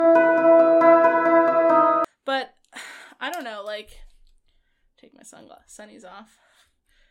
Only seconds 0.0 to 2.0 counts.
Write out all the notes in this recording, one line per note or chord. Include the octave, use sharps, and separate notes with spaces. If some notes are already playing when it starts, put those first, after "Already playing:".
Already playing: E4
B4
E4
E5
E4
B4
E4
E5
D#4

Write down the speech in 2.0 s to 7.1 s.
But I don't know, like take my sunglasses sunnies off.